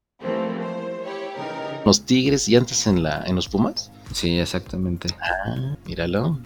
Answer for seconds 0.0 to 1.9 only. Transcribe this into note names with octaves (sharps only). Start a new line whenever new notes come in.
E3 F3 G3 A3 A#3 C4
C5
E4 G4 C#5
C#3 E3 D#4 A#4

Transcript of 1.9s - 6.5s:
los Tigres y antes en la en los Pumas. Sí, exactamente. Ah, míralo.